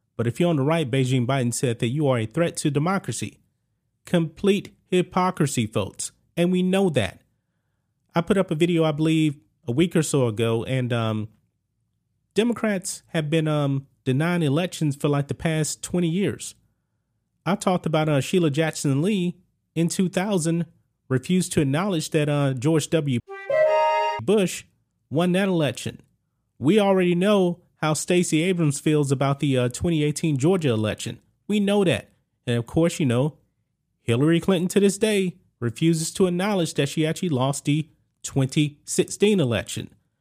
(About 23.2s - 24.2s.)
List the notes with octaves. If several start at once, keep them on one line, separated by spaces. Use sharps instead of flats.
G4
C5 C#5 D#5 E5
G#4 A#5